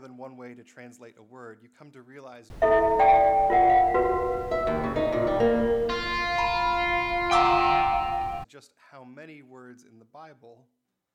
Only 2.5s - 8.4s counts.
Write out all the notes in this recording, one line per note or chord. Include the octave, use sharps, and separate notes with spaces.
E4 A4 E5
D5 G5 C#6
F4 A#4 F#5
F5
F#4 B4
E5
D#2
C#3
D#4
A#2
G3
A#3
F4
F5 A#5 B5
F#5 G5 A#5 D6 E6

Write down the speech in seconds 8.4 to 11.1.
just how many words in the Bible